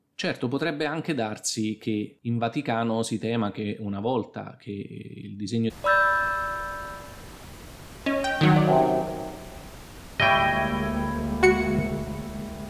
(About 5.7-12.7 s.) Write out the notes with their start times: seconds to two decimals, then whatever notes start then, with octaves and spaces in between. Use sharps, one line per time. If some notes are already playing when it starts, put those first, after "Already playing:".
5.84 D5 B5 E6 G6 A6
8.06 C#4 D#5
8.24 G5
8.41 D#3 F#3
8.56 D5
8.68 F#2 C3
10.20 D2 G3 G#3 A#3 E4 C#5 D#5 G5
11.43 F#4 C#7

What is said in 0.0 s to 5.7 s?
Certo, potrebbe anche darsi che in Vaticano si tema che una volta che il disegno